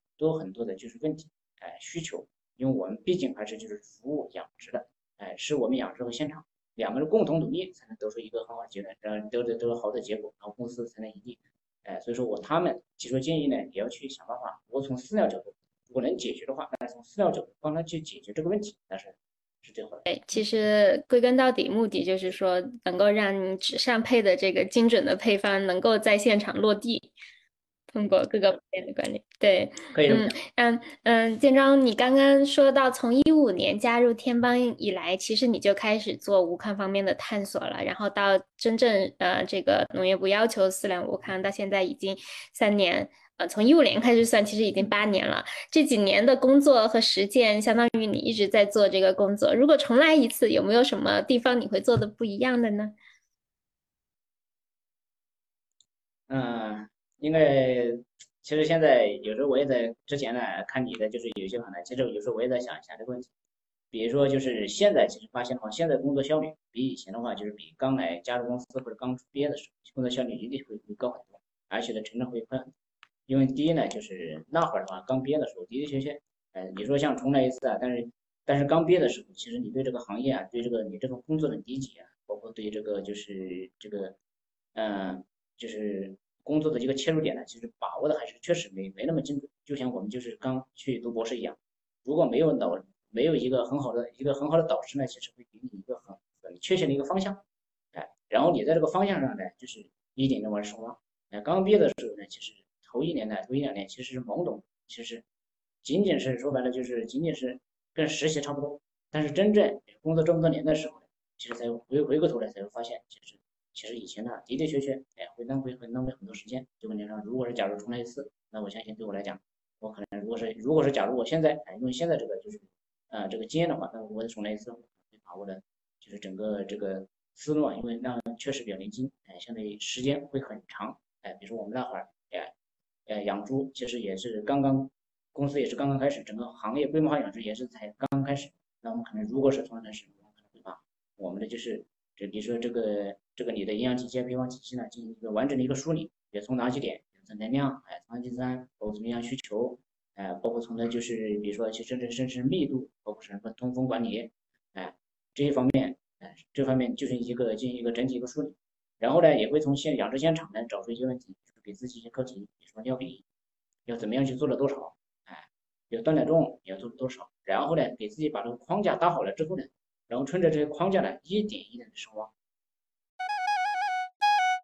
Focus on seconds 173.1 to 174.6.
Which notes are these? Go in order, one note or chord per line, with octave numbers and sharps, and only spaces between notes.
F#5
G#5
F#5
G#5
F#5
G#5
F#5
G#5
F#5
G#5
F#5